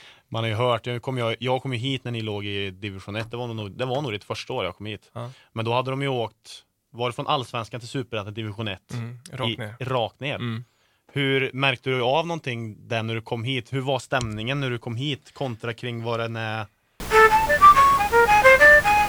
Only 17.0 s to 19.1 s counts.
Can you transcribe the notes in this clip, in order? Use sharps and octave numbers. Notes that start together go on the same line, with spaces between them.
A4
A5
D5
D6
C#6
G#5
A#4
G#5
C5
D5
G#5